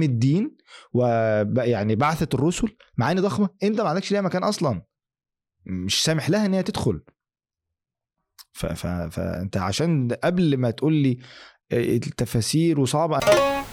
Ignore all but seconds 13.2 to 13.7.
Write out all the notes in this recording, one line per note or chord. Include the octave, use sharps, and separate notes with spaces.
A#3
G#3
F4
C#4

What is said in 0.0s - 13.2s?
الدين ويعني بعثة الرسل. معاني ضخمة. انت ما عندكش ليها مكان أصلا. مش سامح لها إن هي تدخل. فانت عشان قبل ما تقول لي التفاسير وصعبه